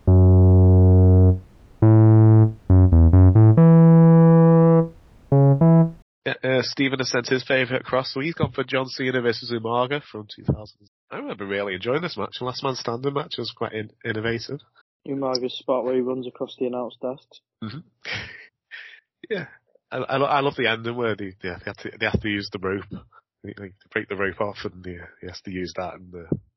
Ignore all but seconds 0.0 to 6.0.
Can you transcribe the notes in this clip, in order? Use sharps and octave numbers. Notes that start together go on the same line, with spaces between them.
F#2
A2
F#2
E2
F#2
A2
E3
C#3
E3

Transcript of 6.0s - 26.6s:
Uh, Stephen has sent his favourite across, so he's gone for John Cena versus Umaga from 2000. I remember really enjoying this match. The last man standing match was quite in- innovative. Umaga's spot where he runs across the announce desk. hmm yeah, I, I, I love the ending where they, they, have to, they have to use the rope. They, they break the rope off and they, he has to use that and the